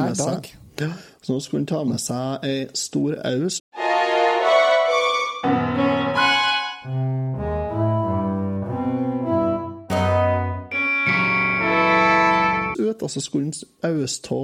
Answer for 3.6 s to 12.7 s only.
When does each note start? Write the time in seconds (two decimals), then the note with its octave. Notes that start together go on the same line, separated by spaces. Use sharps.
3.76 F4 F#4 A#4 D#5 G#5 A5
4.42 C5 D5 E5 F#5 B5 C#6
4.86 B4 C#6 D6
5.43 D#1 F#2 B3
5.75 C#4
6.15 F#5 G#5 B5 C6 F#6
6.85 C3
7.37 D#2 G#3
7.69 A2 E4
8.06 G2
8.66 B2 C4
9.24 G2 E4
9.90 F#2 F#3 B3 D#4 D#5
10.72 C#4 D7
11.07 C#2 F#3 C#6 B6 C#7
11.61 E4 A4 B4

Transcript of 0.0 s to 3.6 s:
med seg ja, Så nå skulle han ta med seg ei stor aus